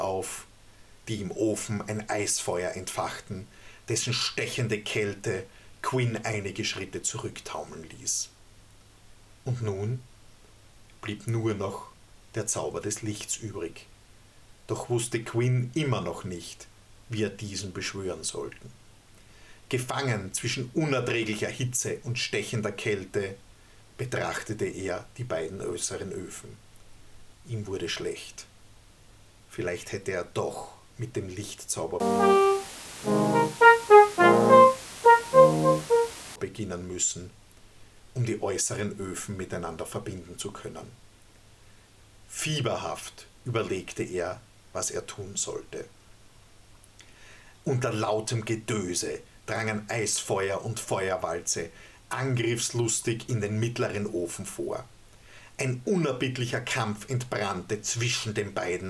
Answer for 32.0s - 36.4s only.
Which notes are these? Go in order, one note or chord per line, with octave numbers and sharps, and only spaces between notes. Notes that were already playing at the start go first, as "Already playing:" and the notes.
Already playing: G2 G3 A#3
G4
C2 C3 D#3 G#3
A#4
A#4
G#4
A#1 A#2 G#3 F4
C5
A#4
D#2 D#3 A#3 C5
C5
A#4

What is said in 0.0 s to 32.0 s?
auf, die im Ofen ein Eisfeuer entfachten, dessen stechende Kälte Quinn einige Schritte zurücktaumeln ließ. Und nun blieb nur noch der Zauber des Lichts übrig. Doch wusste Quinn immer noch nicht, wie er diesen beschwören sollten. Gefangen zwischen unerträglicher Hitze und stechender Kälte betrachtete er die beiden äußeren Öfen. Ihm wurde schlecht. Vielleicht hätte er doch mit dem Lichtzauber